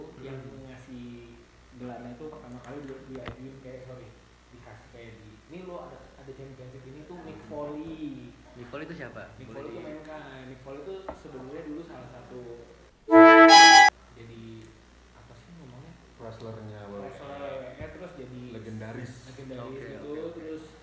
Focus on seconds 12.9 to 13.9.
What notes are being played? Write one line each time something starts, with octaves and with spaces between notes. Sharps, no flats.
E4 A4
G5 G#5 B5